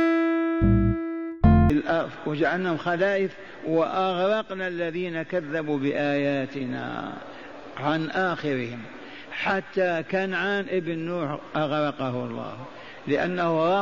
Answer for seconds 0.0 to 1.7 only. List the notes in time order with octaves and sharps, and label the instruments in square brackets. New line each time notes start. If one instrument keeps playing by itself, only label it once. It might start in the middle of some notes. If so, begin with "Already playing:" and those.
Already playing: [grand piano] E4
[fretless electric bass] A#1 A2 G3
[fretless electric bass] F1 F2 D3 A3 [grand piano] F4